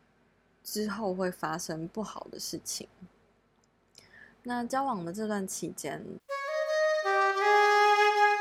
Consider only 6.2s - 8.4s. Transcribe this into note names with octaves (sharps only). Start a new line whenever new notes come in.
C#5
D#5
D#5
G4
G4
G#4
G#4